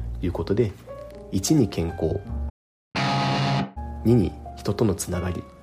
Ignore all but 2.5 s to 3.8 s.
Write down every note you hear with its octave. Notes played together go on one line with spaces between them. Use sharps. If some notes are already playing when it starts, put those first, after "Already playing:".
C2 C#3